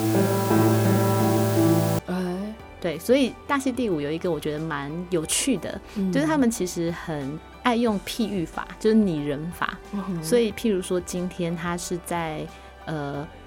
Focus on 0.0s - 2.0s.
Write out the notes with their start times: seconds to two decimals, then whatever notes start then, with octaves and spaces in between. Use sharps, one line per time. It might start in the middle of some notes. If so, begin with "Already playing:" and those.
Already playing: A2
0.15 G3
0.50 A2
0.85 G3
1.20 A2
1.56 E3